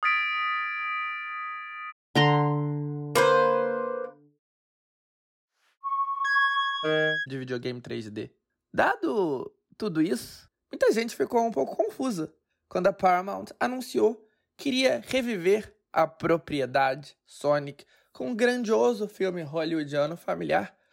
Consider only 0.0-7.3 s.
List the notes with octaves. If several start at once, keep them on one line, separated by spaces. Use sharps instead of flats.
D#6 F6 G#6 A6 B6 D7
D3 A#5 C6
A#3 B4 C5
C#6
G#6
D#3